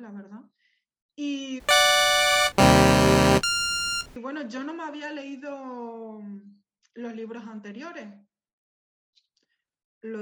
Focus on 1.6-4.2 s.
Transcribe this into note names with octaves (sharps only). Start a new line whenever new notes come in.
D5 F#5 D6
D#2 C3 G3
F6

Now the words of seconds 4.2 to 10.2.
bueno, yo no me había leído los libros anteriores. Lo